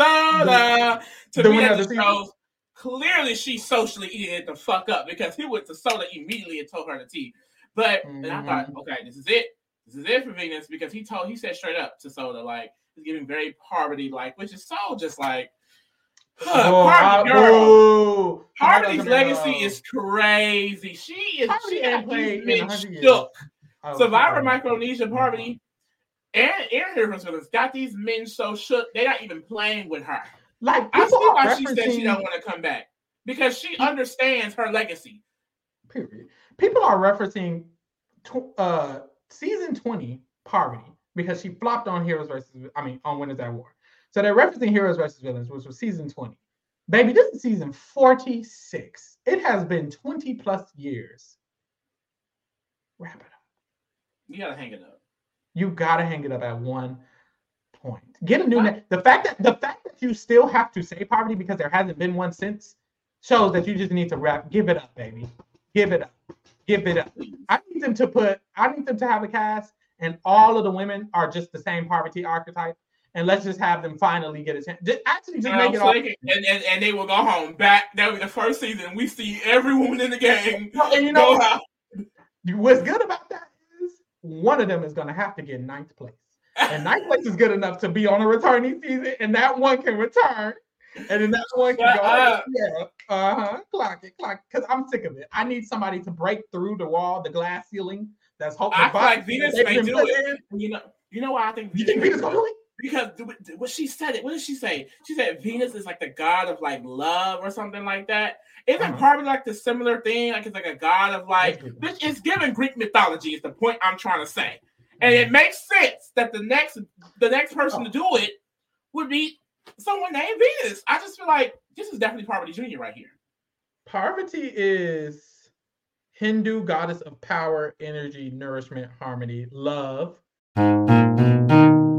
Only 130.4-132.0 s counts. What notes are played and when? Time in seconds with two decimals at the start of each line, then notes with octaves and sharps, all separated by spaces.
130.57 G#2
130.88 A#2
131.18 B2
131.50 D#3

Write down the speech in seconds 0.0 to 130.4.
soda. to the me, that of the just shows clearly she socially eating it the fuck up because he went to soda immediately and told her the tea. But and I thought, Mhm. okay, this is it. This is it for Venus because he told he said straight up to Soda like he's giving very Parvati like, which is so just like Oh, Parvati I- girl. Parvati's legacy is crazy. She is she ain't got played these men shook. Oh, Survivor. Micronesia Parvati and and her husband got these men so shook they're not even playing with her. Like I see why she said she don't want to come back because she understands her legacy. period. People are referencing tw- uh season 20 Parvati because she flopped on Heroes versus I mean on Winners at War. So they're referencing Heroes versus Villains, which was season 20. Baby, this is season 46. It has been 20 plus years. Wrap it up. You gotta hang it up. You gotta hang it up at one point. Get a new name. The fact that the fact you still have to say Parvati because there hasn't been one since shows that you just need to wrap. Give it up, baby. Give it up. Give it up. I need them to put. I need them to have a cast, and all of the women are just the same Parvati archetype. And let's just have them finally get a chance. Just, actually, just And, make it all. and, and, and they will go home back. That was the first season. We see every woman in the game and you know go out. what's good about that is one of them is going to have to get ninth place. And place is good enough to be on a returning season, and that one can return. And then that one can go, up. yeah, uh huh, clock it, clock Because I'm sick of it. I need somebody to break through the wall, the glass ceiling. That's hopefully. I feel like Venus may do it. in. You know, you know why I think You think Venus gonna do it? because what she said it. What did she say? She said Venus is like the god of like love or something like that. Isn't Uh-huh. probably like the similar thing? Like it's like a god of like That's good. which is given Greek mythology. Is the point I'm trying to say, and it makes sense that the next the next person to do it would be someone named Venus. I just feel like this is definitely Parvati Junior right here. Parvati is Hindu goddess of power, energy, nourishment, harmony, love,